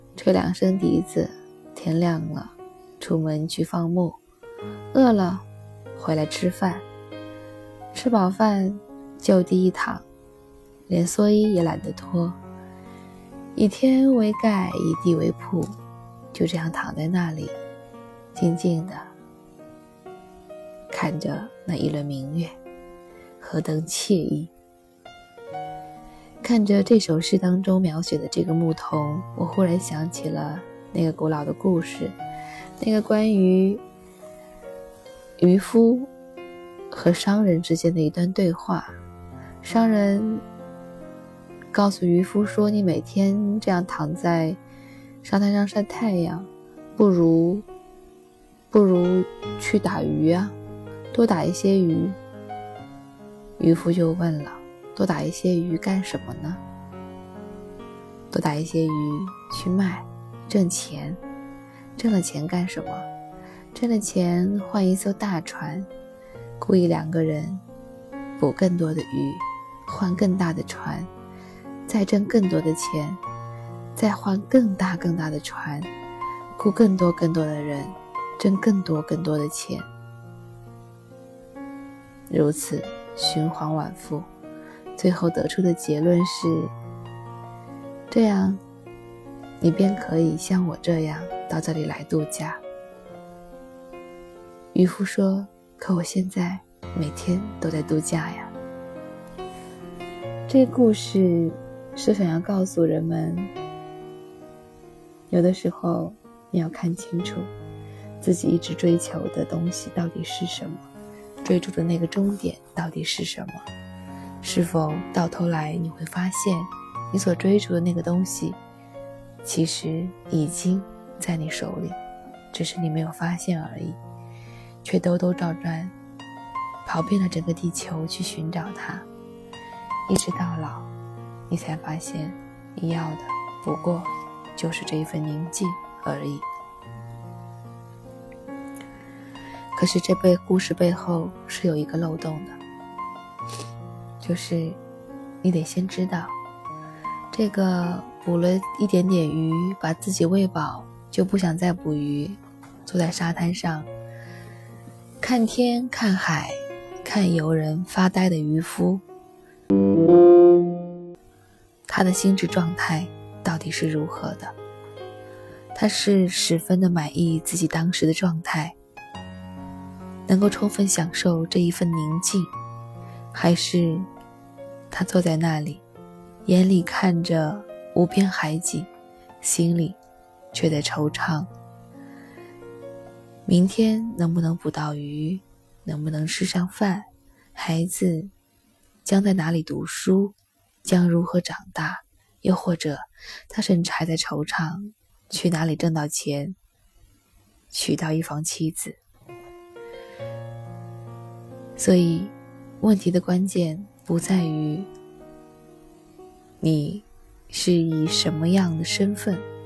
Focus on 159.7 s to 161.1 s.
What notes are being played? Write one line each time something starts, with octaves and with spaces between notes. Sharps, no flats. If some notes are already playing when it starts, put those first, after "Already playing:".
Already playing: G2
E3
F3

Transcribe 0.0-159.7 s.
吹两声笛子，天亮了出门去放牧，饿了回来吃饭，吃饱饭就地一躺。连蓑衣也懒得脱，以天为盖，以地为铺，就这样躺在那里，静静的看着那一轮明月，何等惬意！看着这首诗当中描写的这个牧童，我忽然想起了那个古老的故事，那个关于渔夫和商人之间的一段对话，商人。告诉渔夫说：“你每天这样躺在沙滩上晒太阳，不如不如去打鱼啊，多打一些鱼。”渔夫就问了：“多打一些鱼干什么呢？”“多打一些鱼去卖，挣钱。挣了钱干什么？挣了钱换一艘大船，雇一两个人，捕更多的鱼，换更大的船。”再挣更多的钱，再换更大更大的船，雇更多更多的人，挣更多更多的钱，如此循环往复，最后得出的结论是：这样，你便可以像我这样到这里来度假。渔夫说：“可我现在每天都在度假呀。”这故事。是想要告诉人们，有的时候你要看清楚自己一直追求的东西到底是什么，追逐的那个终点到底是什么？是否到头来你会发现，你所追逐的那个东西，其实已经在你手里，只是你没有发现而已，却兜兜转转跑遍了整个地球去寻找它，一直到老。你才发现，你要的不过就是这一份宁静而已。可是这背故事背后是有一个漏洞的，就是你得先知道，这个捕了一点点鱼，把自己喂饱，就不想再捕鱼，坐在沙滩上看天看海看游人发呆的渔夫。